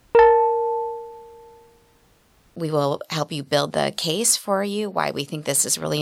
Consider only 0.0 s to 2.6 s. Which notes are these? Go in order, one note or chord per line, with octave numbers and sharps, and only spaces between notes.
A#4 A5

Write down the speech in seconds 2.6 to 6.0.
We will help you build the case for you, why we think this is really